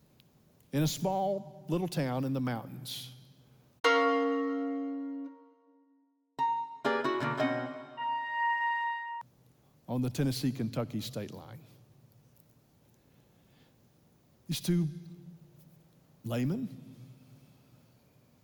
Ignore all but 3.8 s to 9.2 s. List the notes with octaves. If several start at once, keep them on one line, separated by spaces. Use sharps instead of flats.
C#4 A#4 F5 E6
A#5
A#3 G4 G#4 B4 D5
E4 F#4
B2 D3 G#3 A#3
B2 C4 C#4 D#5 F#5
A#5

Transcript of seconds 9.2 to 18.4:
on the Tennessee Kentucky state line. These two laymen